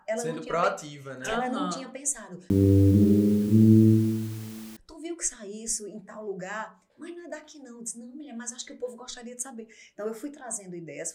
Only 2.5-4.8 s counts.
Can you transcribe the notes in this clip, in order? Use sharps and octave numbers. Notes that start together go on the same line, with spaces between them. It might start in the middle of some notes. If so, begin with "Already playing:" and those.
Already playing: G2
G#2
A2